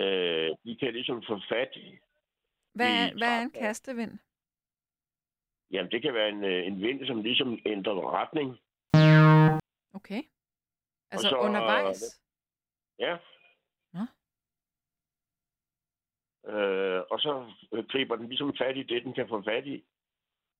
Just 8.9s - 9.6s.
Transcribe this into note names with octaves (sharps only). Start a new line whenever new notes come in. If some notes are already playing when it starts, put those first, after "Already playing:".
D#3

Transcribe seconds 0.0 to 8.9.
øh, de kan ligesom få fat i. Hvad er, i hvad er en kastevind? Jamen, det kan være en, øh, en vind, som ligesom ændrer retning.